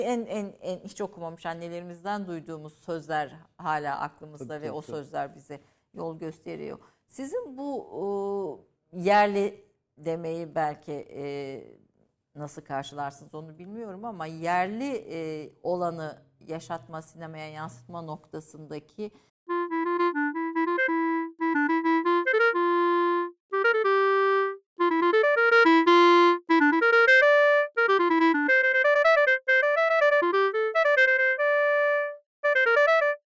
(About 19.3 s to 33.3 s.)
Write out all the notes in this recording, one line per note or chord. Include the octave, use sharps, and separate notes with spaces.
F4
E4
F4
F4
D4
E4
E4
F4
C5
E4
E4
D4
E4
E4
F4
C5
A4
A#4
F4
G4
A#4
A4
G4
F4
E4
F4
A4
D5
A#4
A#4
E4
F4
E4
D4
E4
A#4
A#4
C5
D5
A#4
G4
F4
E4
E4
D4
C5
C5
C5
D5
D5
E5
D5
C5
C5
D5
E5
E5
D5
D5
F4
G4
A4
E5
D5
C5
C5
C5
D5
D5
C5
A#4
D5
E5
D5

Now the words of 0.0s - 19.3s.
en, en en hiç okumamış annelerimizden duyduğumuz sözler hala aklımızda tabii, ve tabii, o sözler bize yol gösteriyor. Sizin bu o, yerli demeyi belki e, nasıl karşılarsınız onu bilmiyorum ama yerli e, olanı yaşatma, sinemaya yansıtma noktasındaki